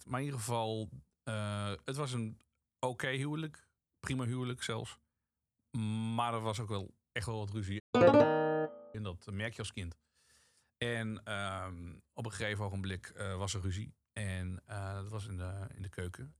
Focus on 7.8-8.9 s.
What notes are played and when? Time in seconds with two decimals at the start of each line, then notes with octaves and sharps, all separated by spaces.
7.94 B3
8.01 F3
8.07 C#4
8.14 D4
8.20 D#3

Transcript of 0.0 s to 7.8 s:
Maar in ieder geval, eh, het was een oké huwelijk. Prima huwelijk zelfs. Maar er was ook wel echt wel wat ruzie.